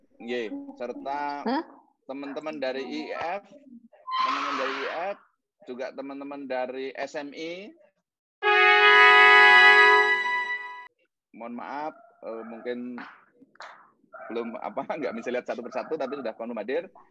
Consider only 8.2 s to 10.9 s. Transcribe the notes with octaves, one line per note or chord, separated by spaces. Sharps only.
F#4 G#4
B5